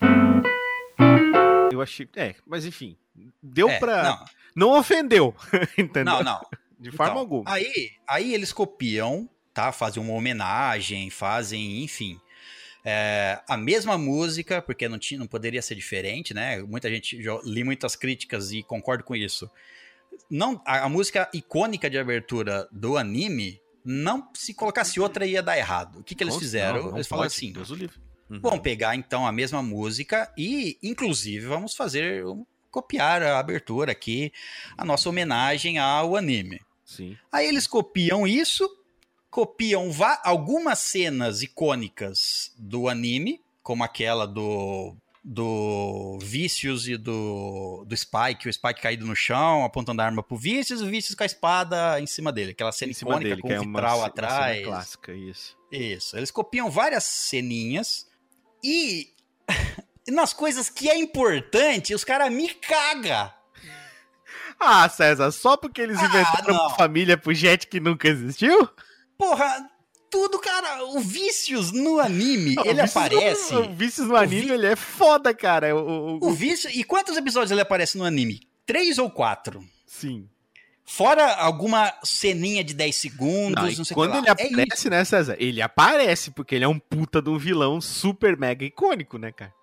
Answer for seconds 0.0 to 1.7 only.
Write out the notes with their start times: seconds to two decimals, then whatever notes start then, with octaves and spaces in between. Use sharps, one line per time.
0.02 G2 A3 B3 C4
0.45 B4
0.99 B2 C#4 E4 D5
1.17 D#4
1.33 F#4 A4 C5 F5